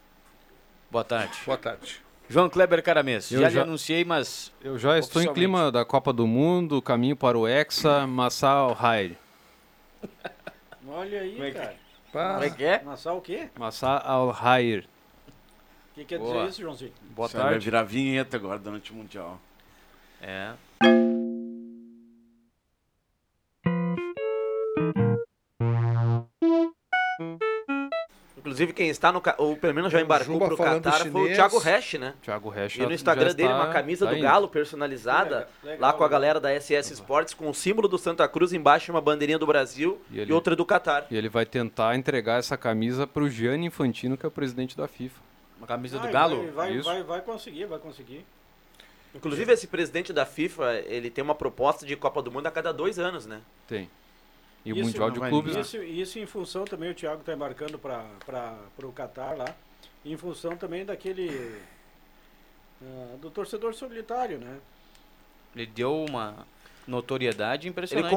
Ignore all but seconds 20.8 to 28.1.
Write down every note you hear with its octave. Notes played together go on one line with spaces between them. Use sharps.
A#3 F4 C5 E5
F3 B4
F4
A4 C#5
E3 D#4
A#2 D3 G3 A#4
A#2
E4
F#5
E3
A4
C#4
E5